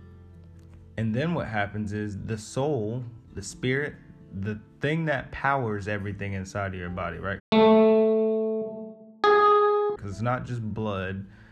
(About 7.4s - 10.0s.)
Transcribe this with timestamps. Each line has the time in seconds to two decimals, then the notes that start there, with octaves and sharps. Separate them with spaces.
7.52 A3
9.24 G#4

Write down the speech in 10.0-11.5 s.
Because it's not just blood,